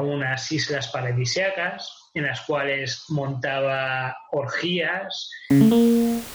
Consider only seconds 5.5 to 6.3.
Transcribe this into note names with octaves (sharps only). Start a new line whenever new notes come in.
C#3
A3
A#3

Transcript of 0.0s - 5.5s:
unas islas paradisíacas en las cuales montaba orgías